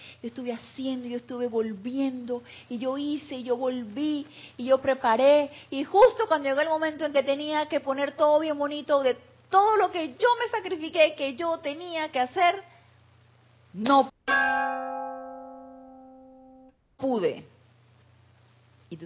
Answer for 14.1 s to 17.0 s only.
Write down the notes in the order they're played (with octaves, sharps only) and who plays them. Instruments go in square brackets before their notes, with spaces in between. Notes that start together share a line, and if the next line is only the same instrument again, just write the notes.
[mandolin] C4 C#5 F5 G#5